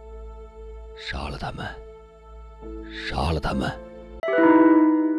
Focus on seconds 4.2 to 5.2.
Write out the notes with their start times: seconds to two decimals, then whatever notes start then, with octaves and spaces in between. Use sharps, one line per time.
4.23 E5
4.28 G4
4.33 B4
4.38 E4
4.43 D#4